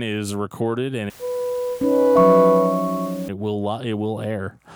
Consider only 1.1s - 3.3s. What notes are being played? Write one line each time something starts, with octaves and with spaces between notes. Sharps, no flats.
B4
C#4 D#4 B4
F3 F#3 C#4 E5 C#6